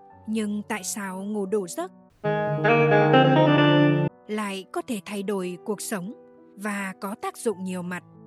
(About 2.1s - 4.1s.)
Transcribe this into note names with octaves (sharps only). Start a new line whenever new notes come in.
D#3 G#3
D3
D#3
G#3
D#3 A#3
D3
D#3 G#3
D#3
D3 F3 C4
C4
D#4
D4
D3 F3 D4